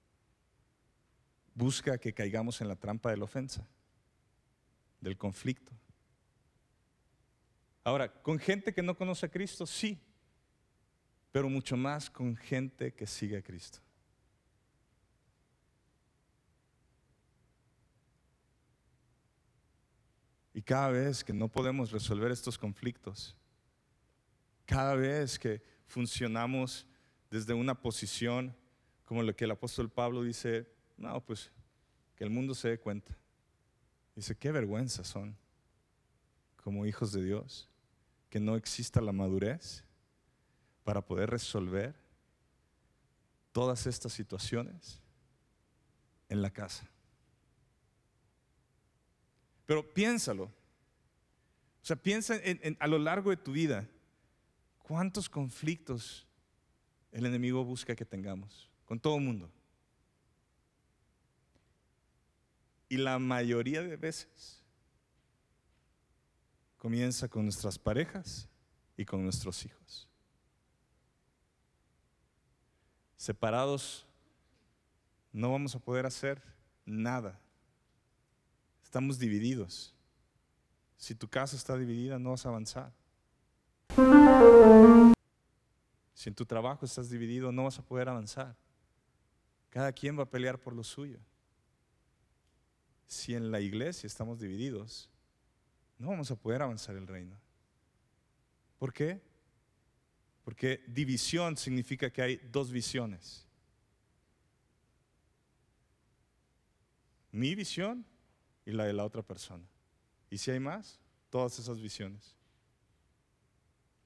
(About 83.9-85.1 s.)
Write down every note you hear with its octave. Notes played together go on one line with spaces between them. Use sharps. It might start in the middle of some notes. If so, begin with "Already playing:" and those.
C4
D4
C4
A#3
A#3
A3
A#3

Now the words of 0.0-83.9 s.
busca que caigamos en la trampa de la ofensa, del conflicto? Ahora, con gente que no conoce a Cristo, sí, pero mucho más con gente que sigue a Cristo. Y cada vez que no podemos resolver estos conflictos, cada vez que funcionamos desde una posición como lo que el apóstol Pablo dice, no, pues que el mundo se dé cuenta. Dice, qué vergüenza son como hijos de Dios que no exista la madurez para poder resolver todas estas situaciones en la casa. Pero piénsalo. O sea, piensa a lo largo de tu vida, ¿cuántos conflictos el enemigo busca que tengamos? Con todo el mundo. Y la mayoría de veces comienza con nuestras parejas y con nuestros hijos. Separados no vamos a poder hacer nada. Estamos divididos. Si tu casa está dividida, no vas a avanzar.